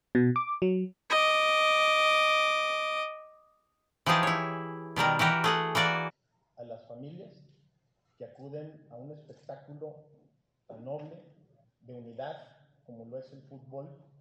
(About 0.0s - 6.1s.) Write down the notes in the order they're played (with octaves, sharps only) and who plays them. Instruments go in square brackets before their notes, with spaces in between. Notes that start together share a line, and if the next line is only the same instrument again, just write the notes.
[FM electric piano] B2
D6
F#3
[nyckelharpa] D#5 D6
[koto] E3 F3 D#4 G4 G#4 A5
E4 C#5
B2 D#3 G3 A#4
E3 F#4 G4 A#4
A3 G#4 F#5
E3 A#3 F#4 D5